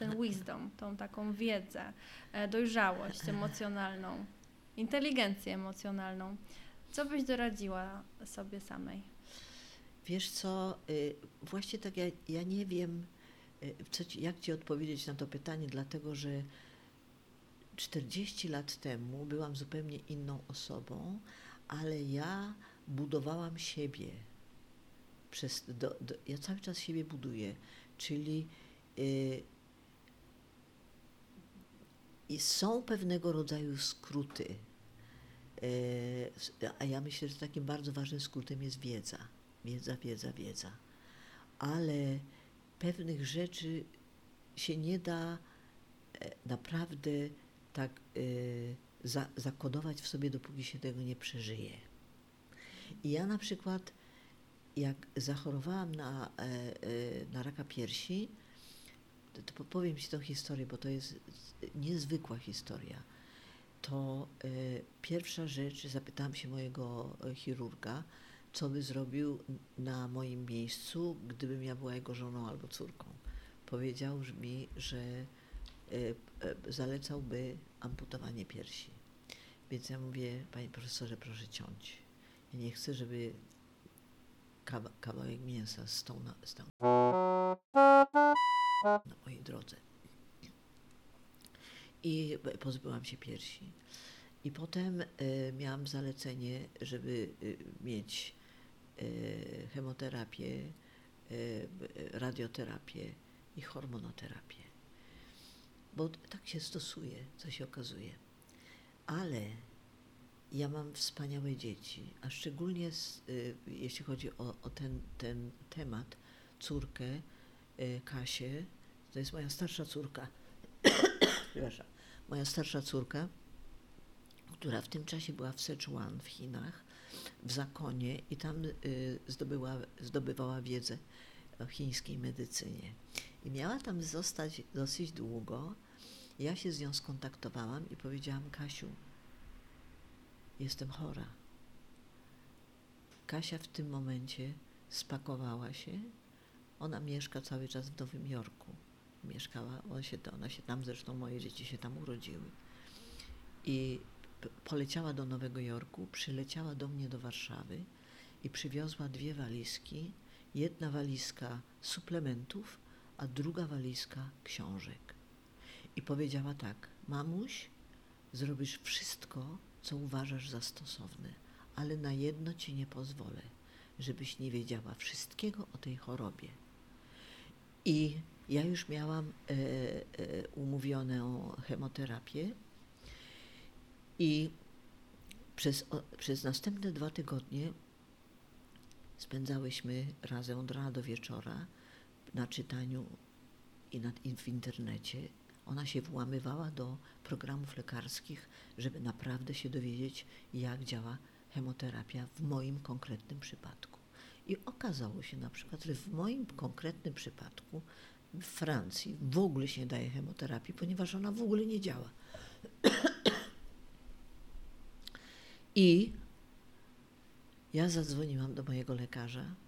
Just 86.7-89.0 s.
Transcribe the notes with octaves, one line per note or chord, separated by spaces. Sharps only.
B2
F#3
C#4
D4
B5
G#3